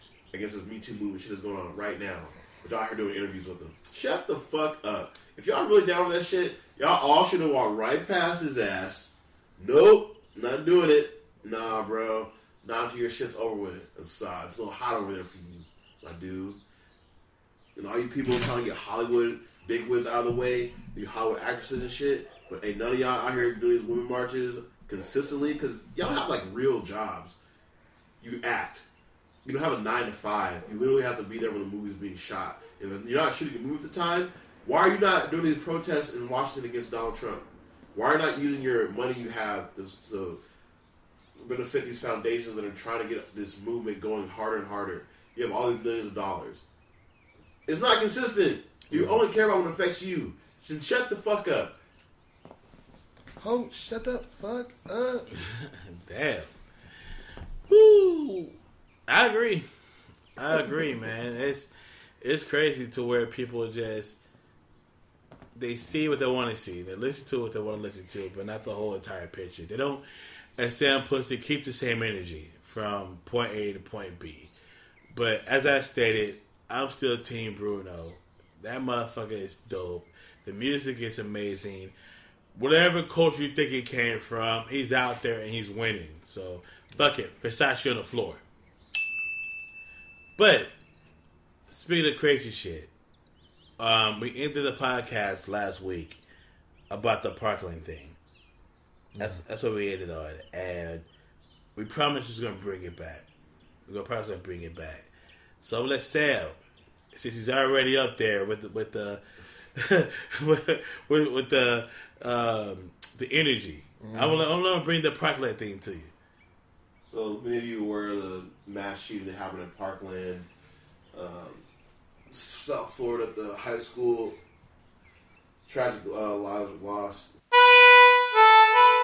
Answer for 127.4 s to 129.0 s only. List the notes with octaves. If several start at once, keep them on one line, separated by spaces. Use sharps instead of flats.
B4
A4
B4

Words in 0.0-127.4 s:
against this Me Too movement shit is going on right now? But y'all here doing interviews with him. Shut the fuck up. If y'all really down with that shit, y'all all should have walked right past his ass. Nope, not doing it. Nah, bro. Not until your shit's over with. It's, uh, it's a little hot over there for you, my dude. And all you people trying to get Hollywood big wigs out of the way, you Hollywood actresses and shit. But ain't none of y'all out here doing these women marches consistently because y'all have like real jobs. You act. You don't have a nine to five. You literally have to be there when the movie's being shot. If you're not shooting a movie at the time, why are you not doing these protests in Washington against Donald Trump? Why Why are you not using your money you have to, to benefit these foundations that are trying to get this movement going harder and harder? You have all these millions of dollars. It's not consistent. You mm-hmm. only care about what affects you. So shut the fuck up. Oh, shut the fuck up. Damn. Woo. I agree. I agree, man. It's it's crazy to where people just they see what they want to see, they listen to what they want to listen to, but not the whole entire picture. They don't, as Sam puts it, keep the same energy from point A to point B. But as I stated, I'm still Team Bruno. That motherfucker is dope. The music is amazing. Whatever culture you think it came from, he's out there and he's winning. So fuck it, Versace on the floor. But speaking of crazy shit, um, we ended the podcast last week about the Parkland thing. That's that's what we ended on, and we promised we're gonna bring it back. We're gonna probably gonna bring it back. So let's Sam, since he's already up there with the, with the with, with, with the um, the energy. I want to I want to bring the Parkland thing to you. So many of you were the mass shooting that happened in Parkland, um, South Florida, the high school. Tragic uh, lives lost.